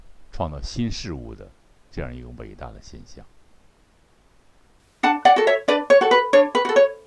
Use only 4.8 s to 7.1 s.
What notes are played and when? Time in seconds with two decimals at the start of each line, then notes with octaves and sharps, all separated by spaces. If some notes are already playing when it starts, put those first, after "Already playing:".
5.03 D4 F#5 A5
5.25 D5 F#5
5.36 F#4 A4
5.47 C#5 E5
5.68 D4 B4 D5
5.90 C#5
6.01 F#4 A4
6.11 B4
6.33 D4 C#5
6.55 B4
6.65 F#4 A4
6.76 C#5